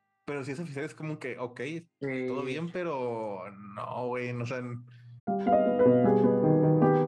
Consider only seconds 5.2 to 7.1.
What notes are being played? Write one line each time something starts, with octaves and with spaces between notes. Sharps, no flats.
G3 F5
B3 F5
D#5
B3
B4
B2
G3 G#4
B3
D#3
D#3
B3 G4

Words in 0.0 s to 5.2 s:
Pero si es oficial, es como que, ok, todo bien, pero no, güey, no sé